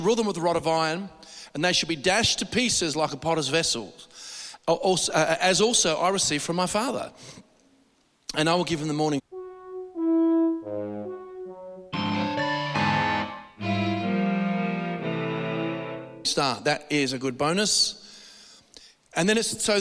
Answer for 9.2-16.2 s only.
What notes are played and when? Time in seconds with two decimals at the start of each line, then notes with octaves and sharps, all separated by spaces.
9.31 F#4
9.96 E4
10.62 G#2
11.05 F#4
11.46 F#3
11.94 F2 G#2 D4 C6
12.16 C5 C#5
12.37 D2 C#5 D5 B5 A6
12.75 E2 G#2 D5 G#5 A5
13.58 G#2 G3 E4 F4
14.01 F3 G3 A#3
15.00 A2 C3 E3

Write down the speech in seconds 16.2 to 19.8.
star. That is a good bonus. And then it's so